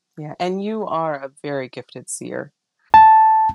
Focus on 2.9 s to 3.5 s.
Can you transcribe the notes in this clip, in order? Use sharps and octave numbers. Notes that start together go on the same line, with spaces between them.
A5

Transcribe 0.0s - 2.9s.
yeah and you are a very gifted seer